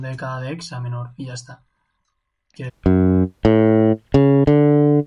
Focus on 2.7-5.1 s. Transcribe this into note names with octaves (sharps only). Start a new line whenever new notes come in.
F#2
A2
C#3
D3